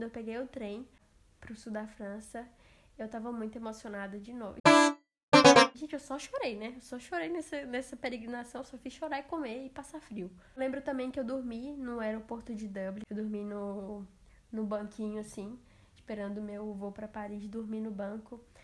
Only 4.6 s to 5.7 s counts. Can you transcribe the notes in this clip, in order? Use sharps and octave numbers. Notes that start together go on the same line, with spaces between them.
D4 E4
C4 D4
B3 C#4
A#3 C4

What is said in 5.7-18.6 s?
Gente, eu só chorei, né? Eu só chorei nessa, nessa peregrinação, só fiz chorar e comer e passar frio. Lembro também que eu dormi no aeroporto de Dublin, eu dormi no, no banquinho assim, esperando o meu voo para Paris, dormi no banco.